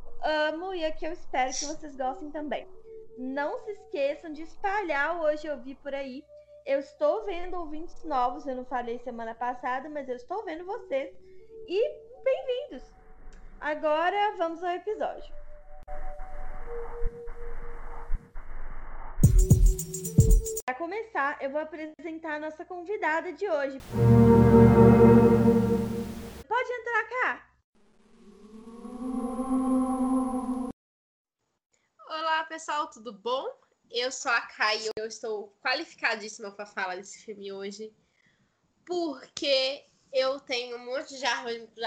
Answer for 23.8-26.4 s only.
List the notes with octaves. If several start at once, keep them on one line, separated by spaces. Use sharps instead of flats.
D2 A#2 G3 A#3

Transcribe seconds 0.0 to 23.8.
amo e é que eu espero que vocês gostem também. Não se esqueçam de espalhar o Hoje Eu Vi por aí. Eu estou vendo ouvintes novos, eu não falei semana passada, mas eu estou vendo vocês. E bem-vindos! Agora vamos ao episódio. Para começar, eu vou apresentar a nossa convidada de hoje.